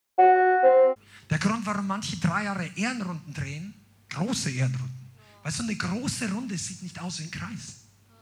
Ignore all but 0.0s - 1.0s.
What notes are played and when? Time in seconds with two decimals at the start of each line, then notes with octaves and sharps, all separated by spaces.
0.18 F#4
0.63 C4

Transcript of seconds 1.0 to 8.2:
Der Grund, warum manche drei Jahre Ehrenrunden drehen, große Ehrenrunden. Weißt du, eine große Runde sieht nicht aus wie ein Kreis.